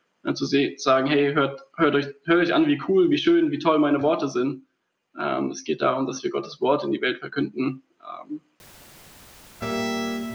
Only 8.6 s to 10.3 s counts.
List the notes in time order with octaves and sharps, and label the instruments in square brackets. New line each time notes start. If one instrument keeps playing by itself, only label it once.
[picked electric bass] A#2 [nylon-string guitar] G3 G4 F5 [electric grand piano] A#3 [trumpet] E5